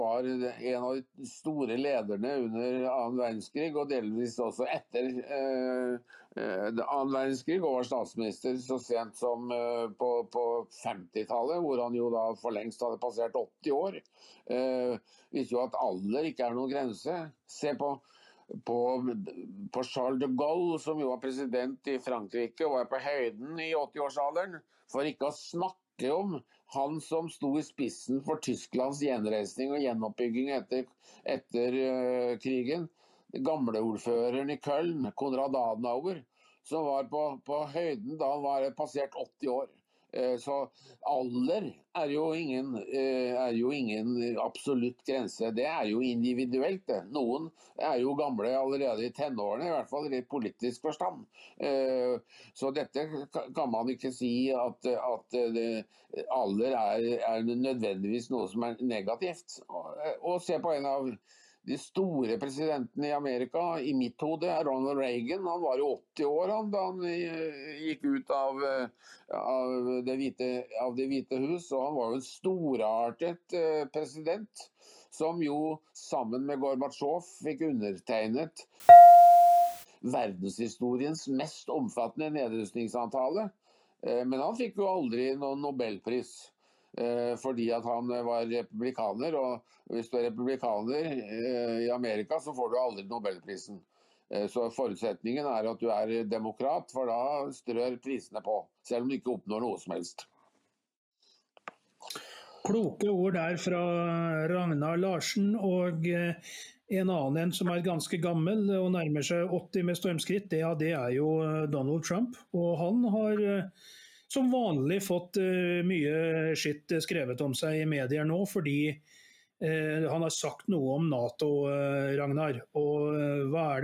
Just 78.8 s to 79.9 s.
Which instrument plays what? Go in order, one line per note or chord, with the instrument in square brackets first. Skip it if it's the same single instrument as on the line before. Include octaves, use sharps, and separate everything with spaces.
[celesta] F5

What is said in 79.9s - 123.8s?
verdenshistoriens mest omfattende nedrustningsavtale. Men han fikk jo aldri noen nobelpris. Fordi at han var republikaner, og hvis du er republikaner i Amerika, så får du aldri nobelprisen. Så forutsetningen er at du er demokrat, for da strør prisene på. Selv om du ikke oppnår noe som helst. Kloke ord der fra Ragnar Larsen. Og eh, en annen en som er ganske gammel og nærmer seg 80 med stormskritt, det, ja, det er jo eh, Donald Trump. Og han har eh, som vanlig fått mye skitt skrevet om seg i medier nå, fordi han har sagt noe om Nato, Ragnar. Og hva er